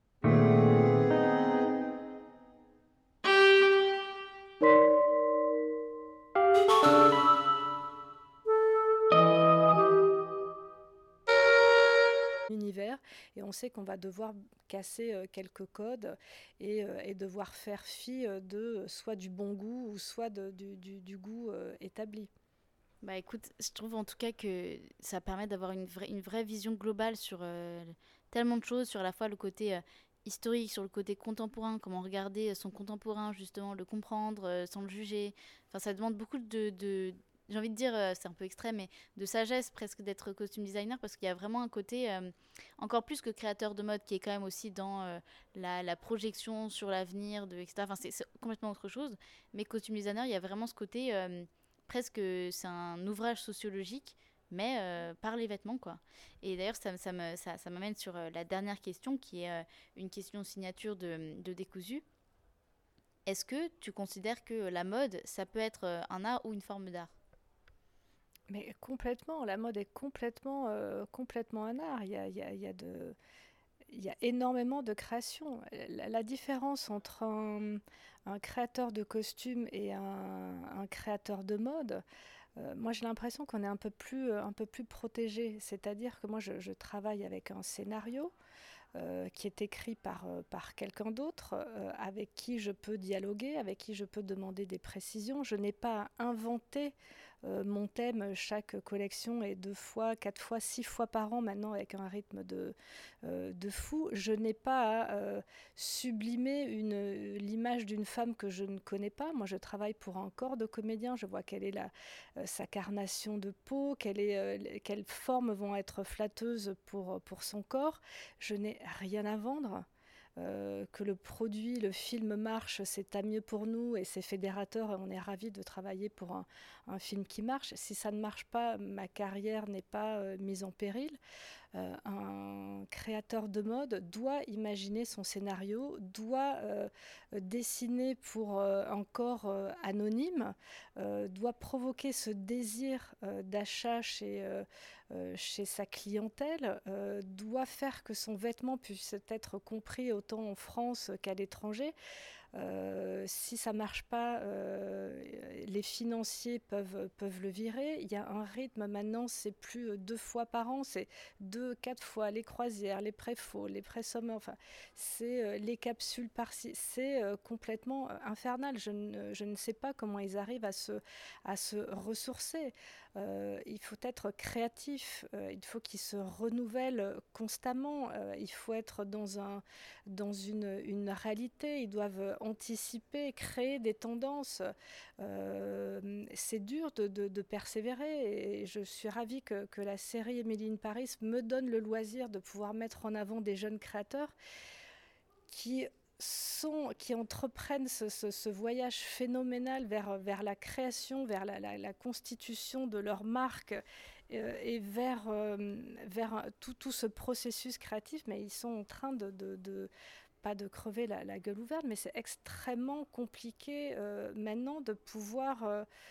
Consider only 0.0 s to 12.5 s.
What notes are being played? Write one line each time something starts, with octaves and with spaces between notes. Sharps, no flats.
A#2 D#3 A3 B3 C4 G#4
D#4
G4
D#4 A#4 C#5 D5 C6 B6
G4 F5
G#4
A4 C#6
C#3 D4 E6
B5
A4
E3 D#5
G4
A#4 C#5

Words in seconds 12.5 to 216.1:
univers et on sait qu'on va devoir casser euh, quelques codes euh, et, devoir faire fi euh, de soit du bon goût ou soit du, goût établi. Bah écoute, je trouve en tout cas que ça permet d'avoir une vraie, une vraie vision globale sur tellement de choses, sur à la fois le côté historique, sur le côté contemporain, comment regarder son contemporain, justement, le comprendre sans le juger. Enfin, ça demande beaucoup de, j'ai envie de dire, euh, c'est un peu extrême, mais de sagesse presque d'être costume designer parce qu'il y a vraiment un côté, euh, encore plus que créateur de mode, qui est quand même aussi dans euh, la, projection sur l'avenir, de, etc. Enfin, c'est complètement autre chose. Mais costume designer, il y a vraiment ce côté, presque, c'est un ouvrage sociologique, mais par les vêtements, quoi. Et d'ailleurs, ça, ça m'amène ça, ça sur la dernière question, qui est une question signature de, de Décousu. Est-ce que tu considères que la mode, ça peut être un art ou une forme d'art? Mais complètement, la mode est complètement, euh, complètement un art. Il y a, y a, y a énormément de créations. La, différence entre un, créateur de costumes et un créateur de mode, euh, moi j'ai l'impression qu'on est un peu plus, un peu plus protégé. C'est-à-dire que moi je, travaille avec un scénario. Euh, qui est écrit par, euh, par quelqu'un d'autre, euh, avec qui je peux dialoguer, avec qui je peux demander des précisions. Je n'ai pas inventé mon thème. Chaque collection est deux fois, quatre fois, six fois par an maintenant avec un rythme de, de fou. Je n'ai pas à sublimer l'image d'une femme que je ne connais pas. Moi, je travaille pour un corps de comédien. Je vois quelle est la, sa carnation de peau, est, quelles formes vont être flatteuses pour son corps. Je n'ai rien à vendre. Euh, que le produit, le film marche, c'est tant mieux pour nous et c'est fédérateur on est ravis de travailler pour un, film qui marche. Si ça ne marche pas, ma carrière n'est pas euh, mise en péril. Euh, un créateur de mode doit imaginer son scénario, doit dessiner pour un corps anonyme, doit provoquer ce désir d'achat chez sa clientèle, doit faire que son vêtement puisse être compris au autant en France qu'à l'étranger. Euh, si ça marche pas, euh, les financiers peuvent, peuvent le virer. Il y a un rythme maintenant, c'est plus deux fois par an, c'est deux, quatre fois les croisières, les prêts faux, les prêts sommets, enfin, c'est les capsules par-ci. C'est complètement infernal. Je ne, je ne, sais pas comment ils arrivent à se, à se ressourcer. il faut être créatif, il faut qu'ils se renouvellent constamment, il faut être dans, un, dans une, une réalité, ils doivent anticiper, créer des tendances. Euh, c'est dur de, persévérer et je suis ravie que, que la série Emily Paris me donne le loisir de pouvoir mettre en avant des jeunes créateurs qui qui entreprennent ce, voyage phénoménal vers, la création, vers la, constitution de leur marque euh, et vers, euh, tout, ce processus créatif, mais ils sont en train de pas de crever la, gueule ouverte, mais c'est extrêmement compliqué euh, maintenant de pouvoir euh,